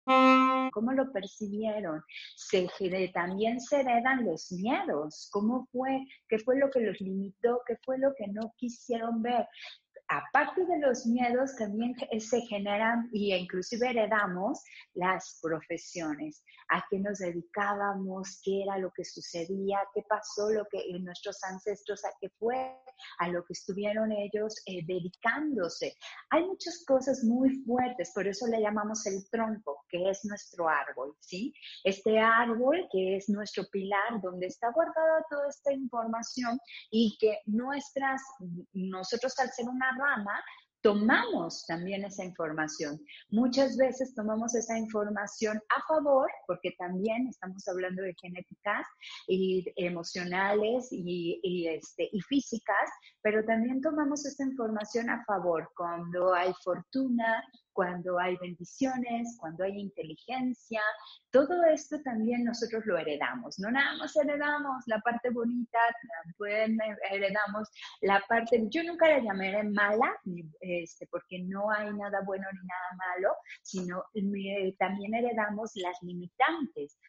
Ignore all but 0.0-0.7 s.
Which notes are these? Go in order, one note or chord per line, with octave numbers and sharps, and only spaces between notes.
C4